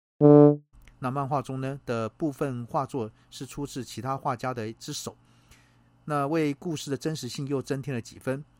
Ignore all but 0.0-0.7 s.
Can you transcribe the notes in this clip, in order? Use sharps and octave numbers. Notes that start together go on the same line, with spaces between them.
D3